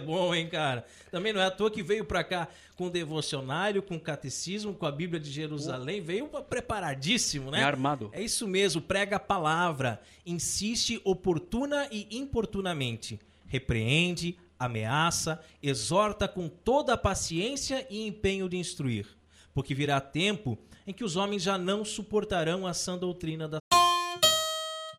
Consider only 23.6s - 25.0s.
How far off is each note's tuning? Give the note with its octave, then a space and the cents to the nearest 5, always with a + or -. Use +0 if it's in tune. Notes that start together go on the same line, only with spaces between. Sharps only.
F4 +5
D#5 +35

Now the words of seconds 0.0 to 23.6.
bom, hein, cara? Também não é à toa que veio para cá com devocionário, com catecismo, com a Bíblia de Jerusalém. Veio preparadíssimo, né? É armado. É isso mesmo. Prega a palavra. Insiste oportuna e importunamente. Repreende, ameaça, exorta com toda a paciência e empenho de instruir, porque virá tempo em que os homens já não suportarão a sã doutrina da